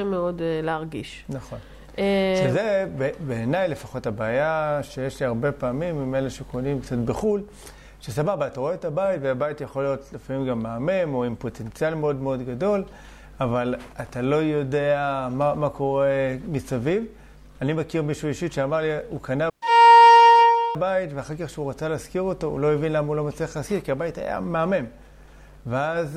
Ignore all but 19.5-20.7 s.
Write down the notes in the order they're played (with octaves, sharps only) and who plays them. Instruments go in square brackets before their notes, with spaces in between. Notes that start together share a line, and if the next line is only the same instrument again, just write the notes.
[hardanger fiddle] A#4